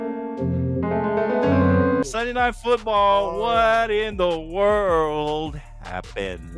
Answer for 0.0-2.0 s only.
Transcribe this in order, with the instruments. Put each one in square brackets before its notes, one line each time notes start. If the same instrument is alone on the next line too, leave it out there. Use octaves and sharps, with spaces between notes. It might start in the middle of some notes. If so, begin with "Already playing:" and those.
Already playing: [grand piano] A3 A#3 C#4
[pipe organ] F2 C3 F3
[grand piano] G#3
A3
G#3
A3
B3
[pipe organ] F#2 D3 F#3 [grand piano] C#4
[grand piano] C4
B3
C4